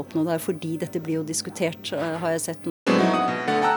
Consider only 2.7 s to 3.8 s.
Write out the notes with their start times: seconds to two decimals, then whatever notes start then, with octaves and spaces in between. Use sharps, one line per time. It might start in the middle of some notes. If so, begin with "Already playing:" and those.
2.86 A2 F#3 G#3 B3 C4 D4
2.98 F#3 D#4 E4 F#4
3.14 F#5 D#6
3.28 B2
3.47 D3 A3 F#5 A6
3.61 F#5 G5 A5 A#5 E6 F#6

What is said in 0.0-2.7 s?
er oppnådd her fordi dette blir jo diskutert, har jeg sett